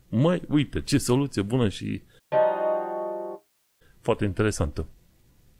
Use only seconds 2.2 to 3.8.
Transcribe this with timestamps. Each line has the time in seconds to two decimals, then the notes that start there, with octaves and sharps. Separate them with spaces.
2.32 F3 G3 D#4 F#4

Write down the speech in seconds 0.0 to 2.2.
Mai, uite, ce soluție bună și